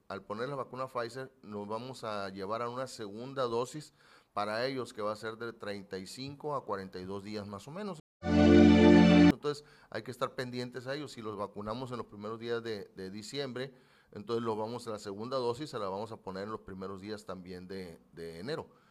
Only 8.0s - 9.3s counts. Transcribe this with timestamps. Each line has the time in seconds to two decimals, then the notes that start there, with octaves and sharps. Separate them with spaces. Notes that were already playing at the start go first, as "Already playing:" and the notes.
8.20 F2 F3 A3 D4 D5 F#5
8.66 F#5 A5